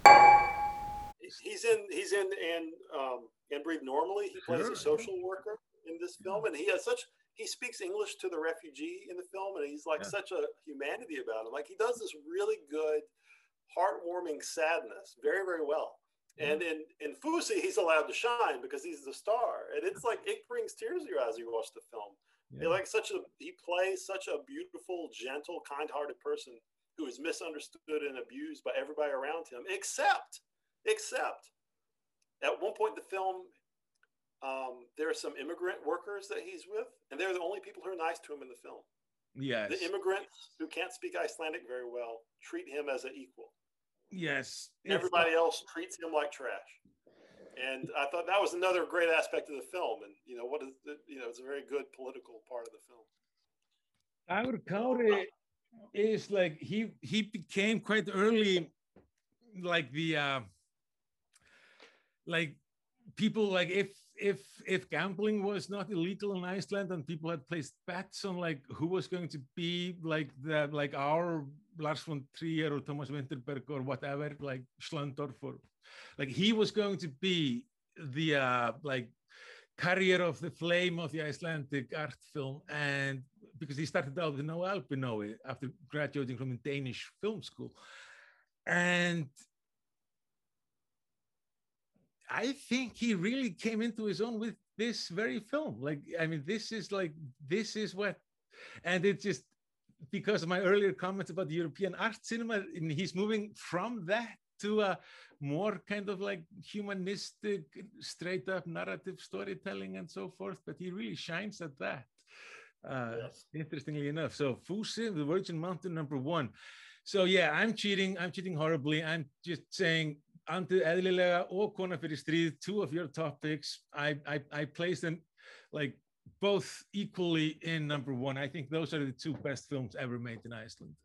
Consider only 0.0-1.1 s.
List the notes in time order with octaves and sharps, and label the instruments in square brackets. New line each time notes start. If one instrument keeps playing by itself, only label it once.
[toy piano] G#5